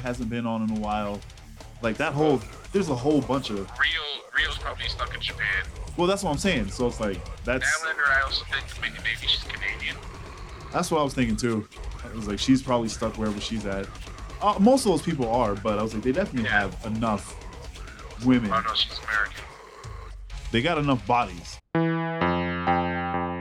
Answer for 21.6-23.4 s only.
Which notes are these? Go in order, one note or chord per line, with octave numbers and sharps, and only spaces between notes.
E3
F2
F2 G5
F2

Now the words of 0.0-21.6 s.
hasn't been on in a while. Like that whole, there's a whole bunch of. Rio, Rio's probably stuck in Japan. Well, that's what I'm saying. So it's like that's I also think maybe, maybe she's Canadian. that's what I was thinking too. I was like, she's probably stuck wherever she's at. Uh, most of those people are, but I was like, they definitely Yeah. have enough women. Oh no, she's American. They got enough bodies,